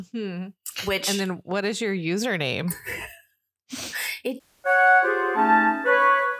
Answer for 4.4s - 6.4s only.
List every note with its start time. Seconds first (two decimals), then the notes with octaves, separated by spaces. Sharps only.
4.66 C#5 F#5
5.04 F4 G4 G#4 C5
5.36 A3 C#4 D#4 A5
5.86 B4 C#5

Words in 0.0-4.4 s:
Hmm. which And then what is your username? it